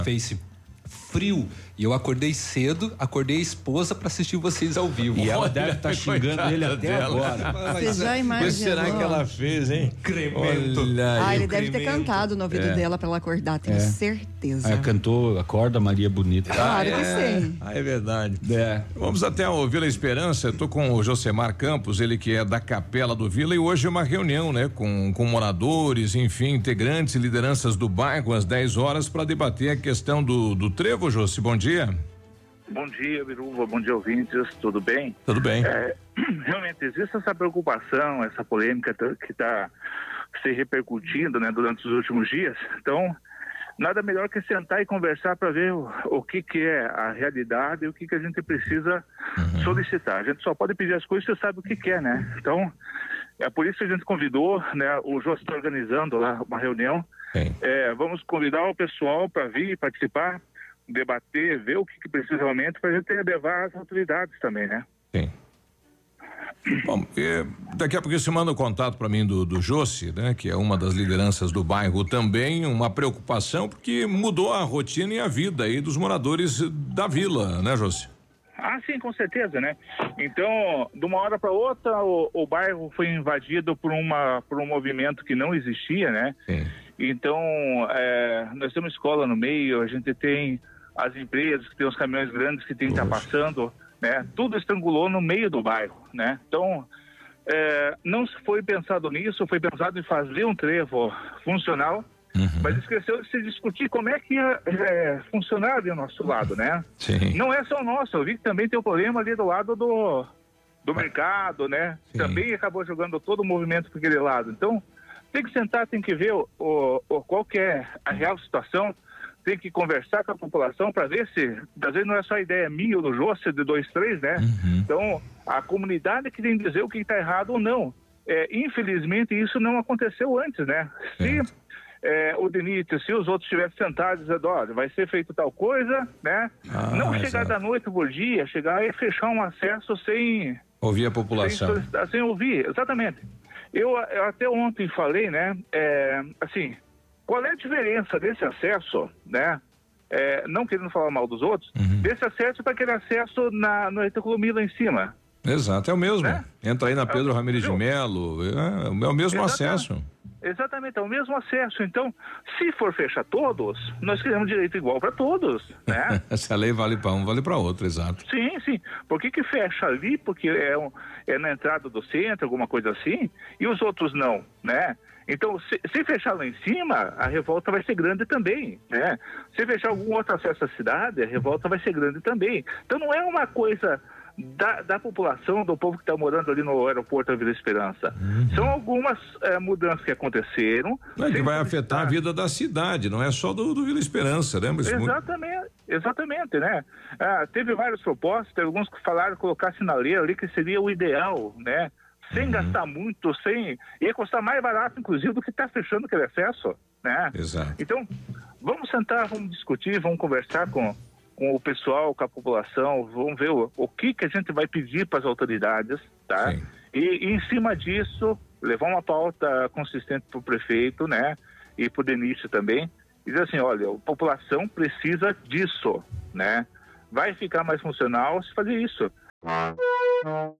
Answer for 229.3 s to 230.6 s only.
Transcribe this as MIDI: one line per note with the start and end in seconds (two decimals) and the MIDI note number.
229.45 229.67 40
229.80 230.19 71
230.23 230.44 51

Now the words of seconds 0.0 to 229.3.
no Face. Frio. E eu acordei cedo, acordei a esposa pra assistir vocês ao vivo. E ela deve tá xingando ele até dela. agora. Você já imaginou? O que será que ela fez, hein? Cremento. Olha Ah, ele o deve ter cremento. cantado no ouvido É. dela para ela acordar, tenho É. certeza. Aí cantou Acorda Maria Bonita. Claro que é. sim. Ah, é verdade. É. Vamos até o Vila Esperança. Eu tô com o Josemar Campos, ele que é da Capela do Vila, e hoje é uma reunião, né, com, com moradores, enfim, integrantes e lideranças do bairro às 10 horas para debater a questão do, do trevo, Josi. Bom dia. Bom dia, Biruva. Bom dia, ouvintes. Tudo bem? Tudo bem. É, realmente existe essa preocupação, essa polêmica que está se repercutindo né, durante os últimos dias. Então, nada melhor que sentar e conversar para ver o, o que, que é a realidade e o que, que a gente precisa solicitar. A gente só pode pedir as coisas se sabe o que quer, né? Então, é por isso que a gente convidou, né? O Jô está organizando lá uma reunião. É, vamos convidar o pessoal para vir participar, debater, ver o que, que precisa realmente para a gente levar as autoridades também, né? Bom, e daqui a pouco você manda o contato para mim do, do Josi, né? Que é uma das lideranças do bairro também, uma preocupação porque mudou a rotina e a vida aí dos moradores da vila, né, Josi? Ah, sim, com certeza, né? Então, de uma hora para outra, o, o bairro foi invadido por, uma, por um movimento que não existia, né? Então, é, nós temos escola no meio, a gente tem as empresas que tem os caminhões grandes que tem que estar passando, né? Tudo estrangulou no meio do bairro, né? Então, é, não foi pensado nisso, foi pensado em fazer um trevo funcional, mas esqueceu de se discutir como é que ia é, funcionar ali ao nosso lado, né? Sim. Não é só o nosso, eu vi que também tem o problema ali do lado do, do mercado, né? Também acabou jogando todo o movimento para aquele lado. Então, tem que sentar, tem que ver o, o- qual que é a real situação, tem que conversar com a população para ver se, às vezes não é só ideia minha ou do José, de dois, três, né? Então, a comunidade que tem que dizer o que está errado ou não. É, infelizmente, isso não aconteceu antes, né? Se é, o Denite, se os outros estivessem sentados dizendo, olha, vai ser feito tal coisa, né? Ah, não chegar exato. da noite por dia, chegar e fechar um acesso sem, Ouvir a sem, população. solicitar, sem ouvir, exatamente. Eu, eu até ontem falei, né, é, assim, qual é a diferença desse acesso, né, é, não querendo falar mal dos outros, Uhum. desse acesso para aquele acesso na, no Itacolomi lá em cima? Exato, é o mesmo. Entra aí na Pedro Ramirez de Melo, é, é o mesmo Exatamente. acesso. Exatamente, é o mesmo acesso. Então, se for fechar todos, nós queremos direito igual para todos, né? Se a lei vale para um, vale para outro, exato. Sim, sim. Por que, que fecha ali? Porque é, um- é na entrada do centro, alguma coisa assim, e os outros não, né? Então, se, se fechar lá em cima, a revolta vai ser grande também, né? Se fechar algum outro acesso à cidade, a revolta vai ser grande também. Então, não é uma coisa da, da população, do povo que está morando ali no aeroporto da Vila Esperança. São algumas eh, mudanças que aconteceram. Não, é que vai afetar a vida da cidade, não é só do, do Vila Esperança, né? Mas muito- Exatamente, exatamente, né? Ah, teve várias propostas, alguns que falaram colocar sinaleira ali que seria o ideal, né? Sem Uhum. gastar muito, sem. ia custar mais barato, inclusive, do que está fechando aquele acesso, né? Exato. Então, vamos sentar, vamos discutir, vamos conversar com, com o pessoal, com a população, vamos ver o, o que, que a gente vai pedir para as autoridades, tá? E, e em cima disso, levar uma pauta consistente para o prefeito, né? E para o Denise também, e dizer assim, olha, a população precisa disso, né? Vai ficar mais funcional se fazer isso.